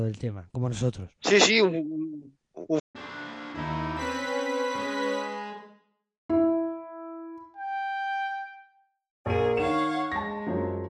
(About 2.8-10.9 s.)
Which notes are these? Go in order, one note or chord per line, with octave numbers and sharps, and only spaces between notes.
D4 C5
D#2 D#4 E4
C4 C#4 B4 B6
G#3
E4
G5
A#1 G#4 A#4 D#7
D#3 C#5 F5 F#5 E7
G#3 A5 A#6
F#2 F3 F#3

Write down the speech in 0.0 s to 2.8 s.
del tema como nosotros Sí, sí, un, un